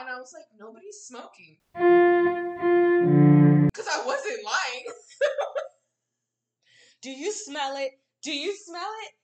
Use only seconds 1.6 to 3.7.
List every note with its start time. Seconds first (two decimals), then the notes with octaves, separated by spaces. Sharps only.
1.77 F4
2.58 F4
3.01 D3 F3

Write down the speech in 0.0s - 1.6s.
And I was like, nobody's smoking.